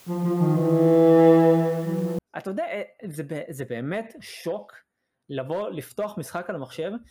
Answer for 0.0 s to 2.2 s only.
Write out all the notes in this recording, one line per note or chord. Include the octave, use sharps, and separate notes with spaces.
F3
F3
D#3
E3
F#3
F3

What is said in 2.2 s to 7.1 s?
אתה יודע, אה, זה, זה באמת שוק לבוא, לפתוח משחק על המחשב